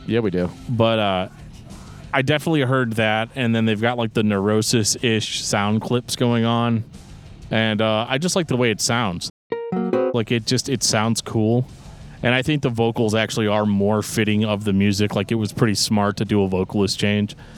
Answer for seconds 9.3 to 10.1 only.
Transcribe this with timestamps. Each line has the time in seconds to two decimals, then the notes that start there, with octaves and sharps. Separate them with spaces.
9.52 A#4
9.72 F#3 A#3
9.93 C4 F#4 G#4 B4 C#5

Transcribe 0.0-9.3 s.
Yeah, we do. but uh, I definitely heard that, and then they've got like the neurosis ish sound clips going on, and uh, I just like the way it sounds.